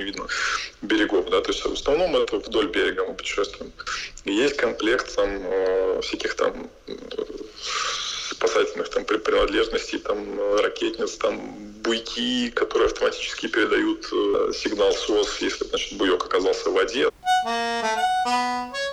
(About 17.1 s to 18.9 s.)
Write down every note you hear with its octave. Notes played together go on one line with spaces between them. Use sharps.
F#5
A#3
A3
F#5
B3
C#5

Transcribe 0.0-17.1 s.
видно берегов, да, то есть в основном это вдоль берега мы путешествуем. И есть комплект там э, всяких там спасательных там принадлежностей, там ракетниц, там буйки, которые автоматически передают э, сигнал СОС. Если, значит, буек оказался в воде,